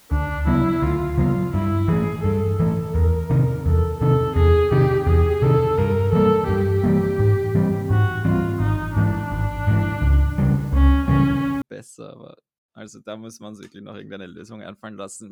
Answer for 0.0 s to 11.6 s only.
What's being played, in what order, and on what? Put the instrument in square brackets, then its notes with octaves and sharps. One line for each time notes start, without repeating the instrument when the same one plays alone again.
[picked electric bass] D2 [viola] D4
[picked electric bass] C#3 F#3 B3 [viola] E4
[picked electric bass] D2 [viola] F4
[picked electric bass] C#3 F#3 B3 [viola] F4
[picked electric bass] G2 [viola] E4
[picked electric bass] E3 A3 [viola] G#4
[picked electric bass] G2 [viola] A4
[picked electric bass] E3 A3 [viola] A4
[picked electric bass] E2 [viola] A#4
[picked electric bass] C3 D#3
[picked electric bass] E2 [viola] A4
[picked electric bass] C3 D#3 [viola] A4
[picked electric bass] E2 [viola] G#4
[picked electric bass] C3 D#3 [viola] G4
[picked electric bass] E2 [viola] G#4
[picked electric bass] C3 D#3 [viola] A4
[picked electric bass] G2 [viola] A#4
[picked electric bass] E3 G3 A#3 [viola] A4
[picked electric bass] G2 [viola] G4
[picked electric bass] E3 G3 A#3
G#2
E3 G3 C4
[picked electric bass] G#2 [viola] F#4
[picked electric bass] E3 G3 C4 [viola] F4
[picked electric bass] G#1 [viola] D#4
[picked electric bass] G#2 E3 [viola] D4
[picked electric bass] G#1
G#2 E3
C#2
E3 G3
C#3
[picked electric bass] C#2 [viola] C#4
[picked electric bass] C#3 E3 G3 [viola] C#4